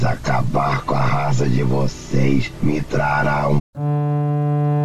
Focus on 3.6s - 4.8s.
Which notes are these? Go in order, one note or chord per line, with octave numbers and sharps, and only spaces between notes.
D3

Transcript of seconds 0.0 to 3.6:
acabar com a raça de vocês me trará um